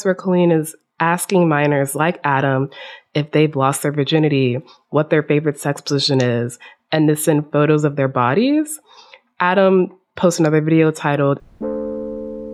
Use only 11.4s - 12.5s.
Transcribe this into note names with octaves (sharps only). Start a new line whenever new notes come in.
A3 D4 A4 C5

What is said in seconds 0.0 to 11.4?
where Colleen is asking minors like Adam if they've lost their virginity, what their favorite sex position is, and to send photos of their bodies. Adam posts another video titled